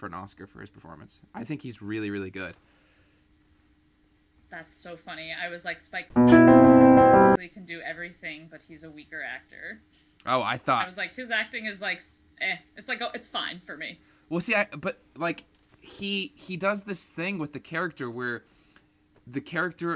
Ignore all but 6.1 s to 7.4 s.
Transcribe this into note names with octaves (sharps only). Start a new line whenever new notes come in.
B2
E4
C4
C4
C4
C4
G3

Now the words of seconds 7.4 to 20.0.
Lee can do everything, but he's a weaker actor. Oh, I thought I was like, his acting is like, eh. It's like, oh, it's fine for me. Well, see, I, but like he he does this thing with the character where the character